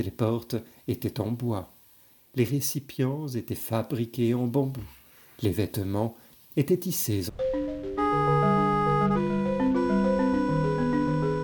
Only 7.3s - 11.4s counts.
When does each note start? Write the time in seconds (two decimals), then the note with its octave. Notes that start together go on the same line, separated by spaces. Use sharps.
7.39 C5
7.54 D4
7.68 D#5
7.83 G4
7.98 D4 G#4
8.12 D3
8.27 D3
8.43 G3
8.57 D4
8.71 D3
8.86 D3
9.01 G3
9.10 G#4
9.15 F4 B4
9.30 G3
9.45 C5
9.60 C4
9.75 F4 B4
9.90 G3
10.04 C5
10.19 C4
10.34 D4
10.49 D#3
10.64 G#4
10.78 B3
10.93 D4
11.07 D#3
11.22 G#4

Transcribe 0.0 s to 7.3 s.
les portes étaient en bois. Les récipients étaient fabriqués en bambou. Les vêtements étaient tissés